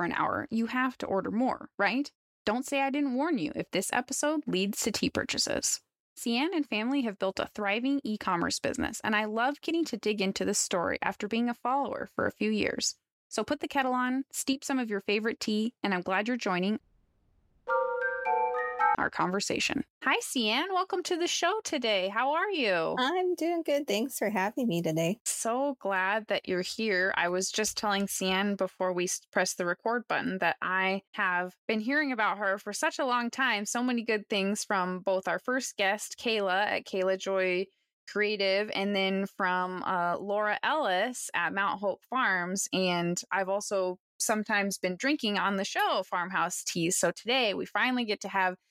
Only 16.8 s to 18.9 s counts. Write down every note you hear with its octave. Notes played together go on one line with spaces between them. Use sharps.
B4 C5 A#5 D6 F6
G6
A#4 B4 F#5 A5 D7
D#6 A6 A#6
G#5 A5 D#6 E6 G6 C#7